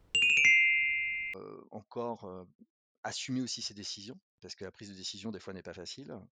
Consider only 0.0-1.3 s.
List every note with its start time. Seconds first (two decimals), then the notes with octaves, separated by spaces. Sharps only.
0.15 F7
0.22 D#7
0.30 E7
0.37 D7
0.45 C7